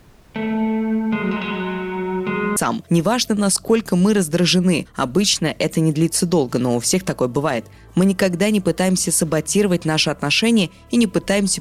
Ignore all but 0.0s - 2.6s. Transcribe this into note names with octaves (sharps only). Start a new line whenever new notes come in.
A3
G#3
F#3
G#3
F#3
G#3
F#3
G#3